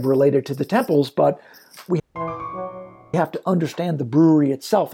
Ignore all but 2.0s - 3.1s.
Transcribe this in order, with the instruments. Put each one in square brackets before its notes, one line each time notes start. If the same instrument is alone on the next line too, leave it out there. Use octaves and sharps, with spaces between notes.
[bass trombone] E3 [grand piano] C6
[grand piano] D6
C#6
[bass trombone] F#3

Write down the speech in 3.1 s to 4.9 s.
have to understand the brewery itself